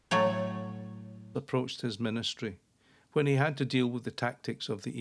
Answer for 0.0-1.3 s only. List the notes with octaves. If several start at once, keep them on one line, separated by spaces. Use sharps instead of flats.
A2 F#3 A3 C#5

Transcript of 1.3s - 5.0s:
approached his ministry when he had to deal with the tactics of the